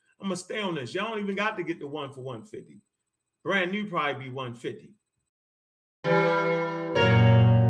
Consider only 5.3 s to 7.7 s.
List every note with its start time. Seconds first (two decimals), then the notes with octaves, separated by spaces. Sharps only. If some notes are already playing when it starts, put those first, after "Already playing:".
6.04 E3 G3
6.95 F#2 A#2 A#3 A#4 C#5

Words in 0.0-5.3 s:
I'm gonna stay on this. Y'all don't even got to get the one for 150. Brand new probably be 150.